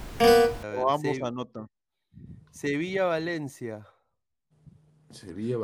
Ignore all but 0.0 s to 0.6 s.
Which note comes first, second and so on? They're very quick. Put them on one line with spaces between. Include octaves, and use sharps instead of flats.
A#3 B3 B4